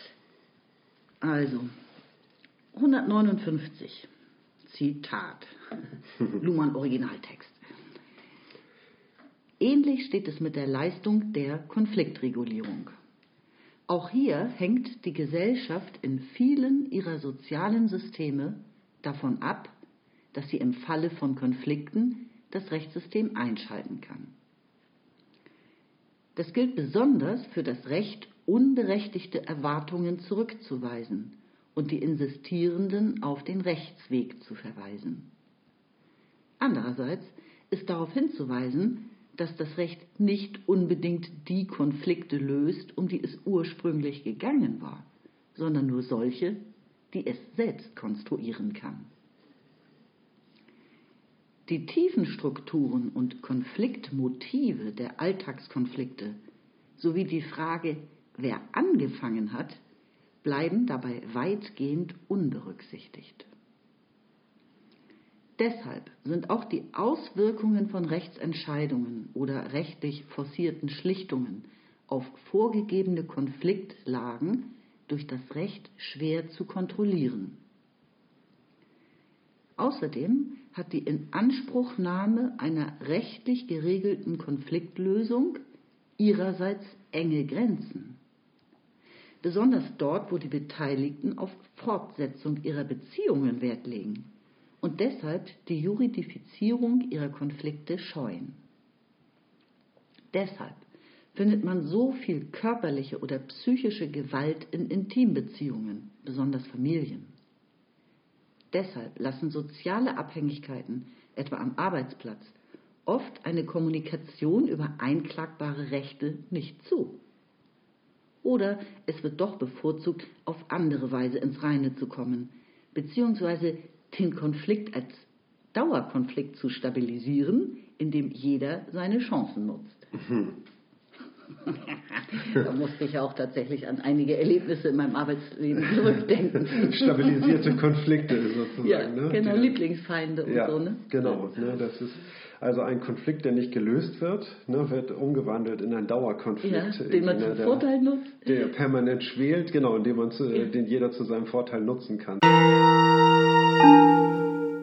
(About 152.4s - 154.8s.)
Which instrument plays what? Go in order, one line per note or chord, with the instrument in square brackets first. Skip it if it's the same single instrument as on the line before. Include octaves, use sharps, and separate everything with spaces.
[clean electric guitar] E3 [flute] A#4 [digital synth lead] A#5
[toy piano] D4 A5